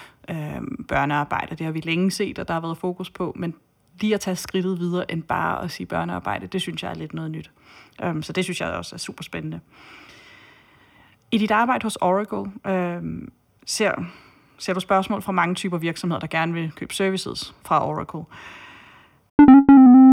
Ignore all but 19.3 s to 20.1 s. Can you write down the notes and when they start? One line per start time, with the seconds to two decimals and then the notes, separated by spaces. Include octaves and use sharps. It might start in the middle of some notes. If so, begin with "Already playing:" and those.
19.39 D4
19.48 C4
19.54 C#4
19.69 C#4
19.77 C4
19.86 B3
19.94 C4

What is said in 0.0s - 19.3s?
øh, børnearbejde. Det har vi længe set, og der har været fokus på, men lige at tage skridtet videre end bare at sige børnearbejde, det synes jeg er lidt noget nyt. Um, så det synes jeg også er super spændende. I dit arbejde hos Oracle, øhm, ser, ser du spørgsmål fra mange typer virksomheder, der gerne vil købe services fra Oracle.